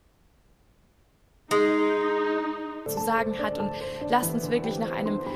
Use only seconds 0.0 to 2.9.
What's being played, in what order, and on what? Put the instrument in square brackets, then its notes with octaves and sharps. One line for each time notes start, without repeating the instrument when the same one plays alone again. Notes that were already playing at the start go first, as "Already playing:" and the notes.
[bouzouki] G#3 [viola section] D#4